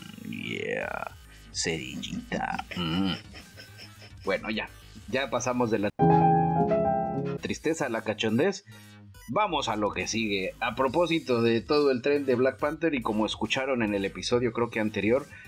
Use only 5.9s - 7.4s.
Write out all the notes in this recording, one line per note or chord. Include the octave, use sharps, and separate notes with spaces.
E2 C#3 E3 G5
G#5
G5
C#2 C#3 F3 F5
E5
G5
C#3 F3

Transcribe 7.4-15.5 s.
tristeza a la cachondez. Vamos a lo que sigue. A propósito de todo el tren de Black Panther y como escucharon en el episodio creo que anterior,